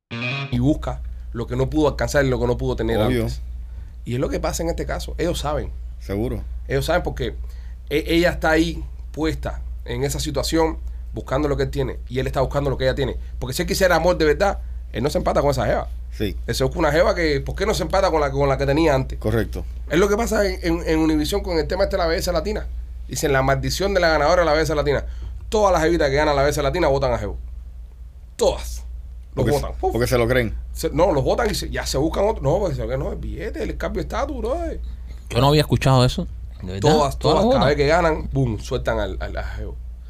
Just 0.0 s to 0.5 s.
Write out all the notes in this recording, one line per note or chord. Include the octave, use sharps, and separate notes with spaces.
A#2
B2
C#3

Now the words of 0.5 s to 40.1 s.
Y, y busca lo que no pudo alcanzar y lo que no pudo tener Obvio. antes. Y es lo que pasa en este caso. Ellos saben. Seguro. Ellos saben porque e- ella está ahí puesta en esa situación buscando lo que él tiene y él está buscando lo que ella tiene. Porque si él quisiera amor de verdad, él no se empata con esa jeva. Sí. Él se busca una jeva que, ¿por qué no se empata con la, con la que tenía antes? Correcto. Es lo que pasa en, en, en Univision con el tema este de la belleza latina. Dicen la maldición de la ganadora de la belleza latina. Todas las jevitas que ganan la belleza latina votan a Jevo. Todas. Los Porque, votan. Uf. porque se lo creen. Se- no, los votan y se- ya se buscan otros. No, porque se- no, el billete, el cambio de estatus, bro. Yo no había escuchado eso. Todas, todas, cada vez que ganan, boom, sueltan al, al, a Jevo.